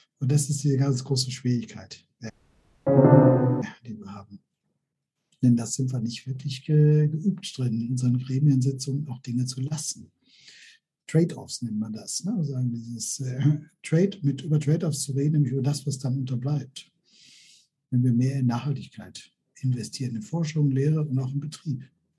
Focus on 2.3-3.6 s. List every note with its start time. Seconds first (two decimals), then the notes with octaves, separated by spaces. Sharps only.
2.87 C#3 C#4
2.96 C3 C4
3.04 D3 D4
3.13 C3 C4
3.21 B2 B3